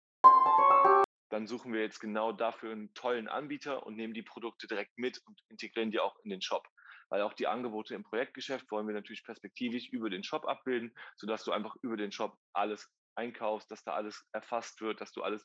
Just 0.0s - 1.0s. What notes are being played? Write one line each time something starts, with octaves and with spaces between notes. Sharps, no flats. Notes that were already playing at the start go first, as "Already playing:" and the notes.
C6
A5
C#5
E6
G4